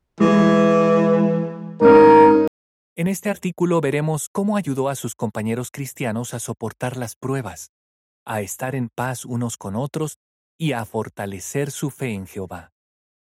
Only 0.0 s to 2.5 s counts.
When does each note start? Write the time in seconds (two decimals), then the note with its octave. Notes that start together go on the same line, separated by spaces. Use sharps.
0.20 E3 G#3
1.81 G#2 C#4 D#4 A#4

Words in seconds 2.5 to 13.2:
En este artículo veremos cómo ayudó a sus compañeros cristianos a soportar las pruebas, a estar en paz unos con otros y a fortalecer su fe en Jehová.